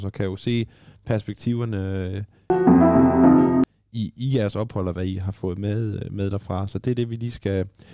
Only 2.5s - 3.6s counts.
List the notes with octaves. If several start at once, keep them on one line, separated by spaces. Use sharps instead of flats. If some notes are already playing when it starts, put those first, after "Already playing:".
Already playing: F3 F#4
F2
E4
C3
F3 D#4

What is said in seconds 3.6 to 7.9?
i, i jeres ophold, og hvad I har fået med, øh, med derfra. Så det er det, vi lige skal,